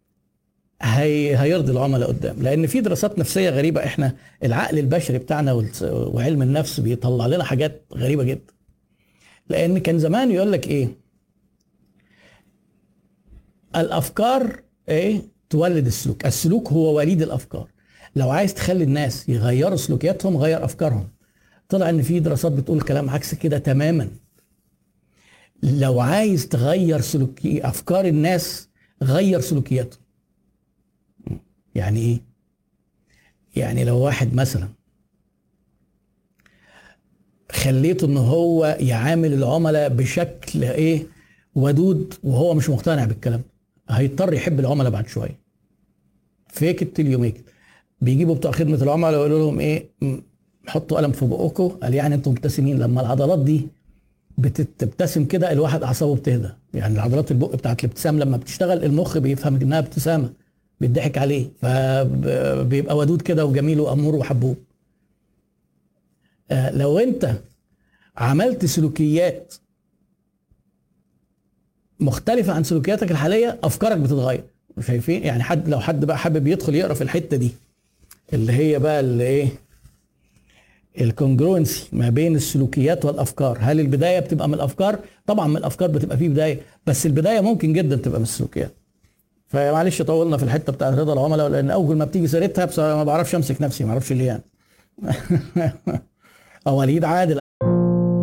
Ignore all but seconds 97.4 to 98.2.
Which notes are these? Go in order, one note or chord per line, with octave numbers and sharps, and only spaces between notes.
A#2 F3 C5